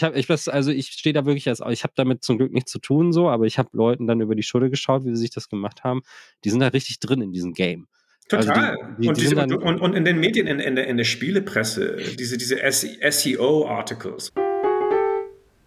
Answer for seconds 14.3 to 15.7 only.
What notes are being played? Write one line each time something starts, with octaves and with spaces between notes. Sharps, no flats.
F4 G4
F#4 G#4
G#4
G4 A4